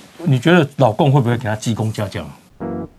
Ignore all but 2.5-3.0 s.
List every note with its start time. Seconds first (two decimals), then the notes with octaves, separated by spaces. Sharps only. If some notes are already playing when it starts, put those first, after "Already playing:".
2.60 F#2 E3 A#3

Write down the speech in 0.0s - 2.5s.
你觉得老共会不会给他记功嘉奖